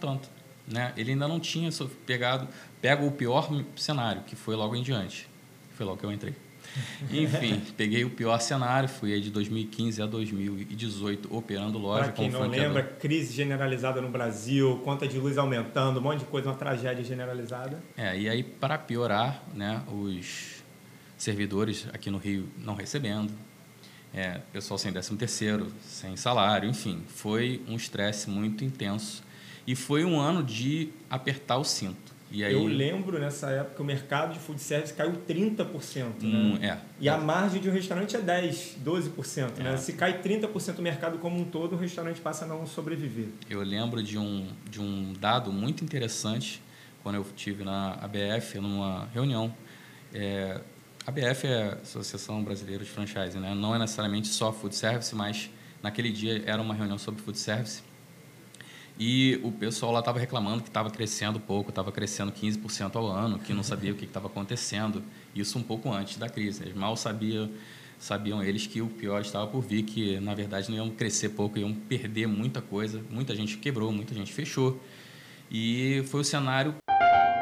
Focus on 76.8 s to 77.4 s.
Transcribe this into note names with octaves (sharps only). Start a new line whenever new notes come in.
G5
F5
G5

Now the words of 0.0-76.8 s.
tanto, né? Ele ainda não tinha pegado pego o pior cenário, que foi logo em diante. Foi logo que eu entrei. Enfim, peguei o pior cenário, fui aí de 2015 a 2018 operando loja Para quem não franqueador. lembra, crise generalizada no Brasil, conta de luz aumentando, um monte de coisa, uma tragédia generalizada. É, e aí para piorar, né, os servidores aqui no Rio não recebendo, é, pessoal sem décimo terceiro, sem salário, enfim, foi um estresse muito intenso e foi um ano de apertar o cinto. Aí, Eu lembro nessa época o mercado de food service caiu 30%. Hum, né? é. E a margem de um restaurante é 10, 12%. Né? É. Se cai 30% do mercado como um todo, o restaurante passa a não sobreviver. Eu lembro de um, de um dado muito interessante quando eu tive na ABF, numa reunião. É, a ABF é a Associação Brasileira de Franchise, né? não é necessariamente só food service, mas naquele dia era uma reunião sobre food service. E o pessoal lá estava reclamando que estava crescendo pouco, estava crescendo 15% ao ano, que não sabia o que estava acontecendo. Isso um pouco antes da crise. Eles mal sabiam sabiam eles que o pior estava por vir, que na verdade não iam crescer pouco, iam perder muita coisa. Muita gente quebrou, muita gente fechou. E foi o cenário